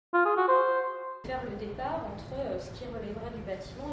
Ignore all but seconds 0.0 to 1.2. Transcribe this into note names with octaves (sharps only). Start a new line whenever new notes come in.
F4
G#4
F#4
C5